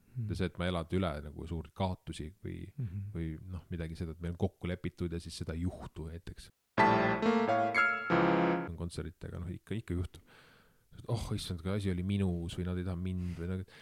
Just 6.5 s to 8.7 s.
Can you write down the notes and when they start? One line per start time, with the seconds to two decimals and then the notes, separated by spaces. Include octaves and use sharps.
6.77 A#1 A2 G3 E4 A5 B6
7.22 A3 A#3
7.47 A2 C#5 F5
7.75 E6 F6 G#6 C7 C#7
8.10 C#2 E3 F3